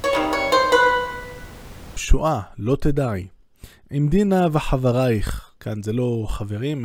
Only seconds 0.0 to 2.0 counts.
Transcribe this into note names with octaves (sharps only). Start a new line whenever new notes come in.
C#5
C3 D#3 G3
C#5
C5
B4